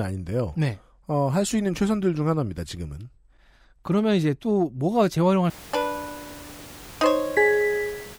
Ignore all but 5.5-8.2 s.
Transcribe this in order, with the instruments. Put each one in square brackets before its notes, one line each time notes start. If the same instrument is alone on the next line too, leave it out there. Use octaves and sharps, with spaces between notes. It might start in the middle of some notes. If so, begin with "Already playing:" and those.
[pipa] D4 B4
D#4 C5 C#5
[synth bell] G#4 B6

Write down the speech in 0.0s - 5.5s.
아닌데요. 네. 어, 할수 있는 최선들 중 하나입니다. 지금은. 그러면 이제 또 뭐가 재활용할